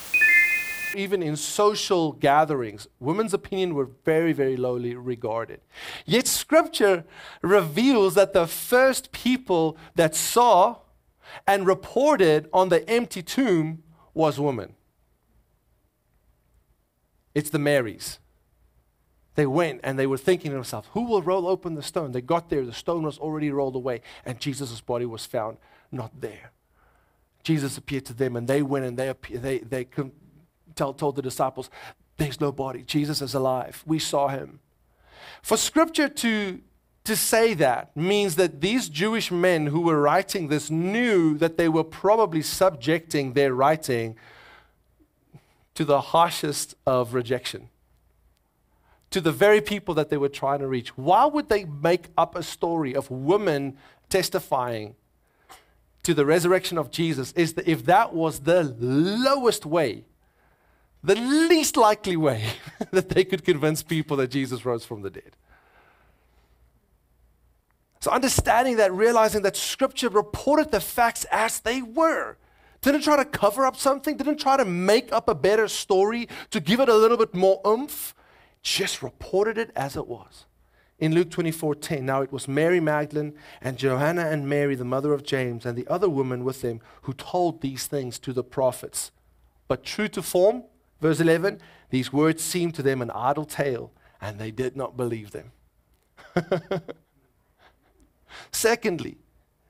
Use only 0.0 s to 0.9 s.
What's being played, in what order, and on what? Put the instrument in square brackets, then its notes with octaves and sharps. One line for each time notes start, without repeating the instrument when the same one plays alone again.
[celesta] D#7
A6
C7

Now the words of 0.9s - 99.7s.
even in social gatherings. Women's opinion were very, very lowly regarded. Yet Scripture reveals that the first people that saw and reported on the empty tomb was women. It's the Marys. They went and they were thinking to themselves, who will roll open the stone? They got there, the stone was already rolled away, and Jesus' body was found not there. Jesus appeared to them, and they went and they, they, they tell, told the disciples, There's no body. Jesus is alive. We saw him. For scripture to, to say that means that these Jewish men who were writing this knew that they were probably subjecting their writing to the harshest of rejection, to the very people that they were trying to reach. Why would they make up a story of women testifying to the resurrection of Jesus? Is that if that was the lowest way, the least likely way that they could convince people that Jesus rose from the dead. So, understanding that, realizing that Scripture reported the facts as they were, didn't try to cover up something, didn't try to make up a better story to give it a little bit more oomph, just reported it as it was. In Luke 24:10, now it was Mary Magdalene and Joanna and Mary, the mother of James, and the other woman with them who told these things to the prophets. But true to form, verse 11, these words seemed to them an idle tale, and they did not believe them. Secondly,